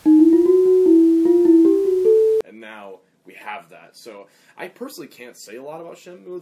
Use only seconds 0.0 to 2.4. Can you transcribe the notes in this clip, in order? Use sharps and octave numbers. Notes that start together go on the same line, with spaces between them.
D#4
E4
F4
F#4
F#4
E4
F4
E4
G4
F#4
A4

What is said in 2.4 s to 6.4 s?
And now we have that. So I personally can't say a lot about Shenmue.